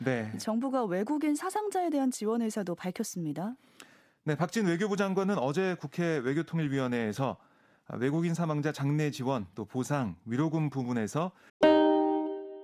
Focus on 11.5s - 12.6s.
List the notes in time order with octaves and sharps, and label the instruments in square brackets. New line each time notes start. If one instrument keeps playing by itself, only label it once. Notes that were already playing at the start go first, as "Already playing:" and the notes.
[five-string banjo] D#4 [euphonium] G4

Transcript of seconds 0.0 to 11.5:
네. 정부가 외국인 사상자에 대한 지원 의사도 밝혔습니다. 네, 박진 외교부 장관은 어제 국회 외교통일위원회에서 아, 외국인 사망자 장례 지원 또 보상 위로금 부분에서